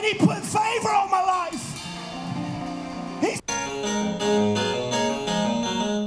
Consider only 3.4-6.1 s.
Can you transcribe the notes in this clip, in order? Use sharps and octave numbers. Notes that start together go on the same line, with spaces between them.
C#4 F4 A#4 C#5
C#3
G#3 D#4 A#4
F2
C#3 G#3 D#4 G#4
G#2
F#3 B3 F4 G#4
B2
A#3 D#4 G#4 C#5
C#3
F3 G#3 D#4 G#4
A#2
F#3 A#3
G#3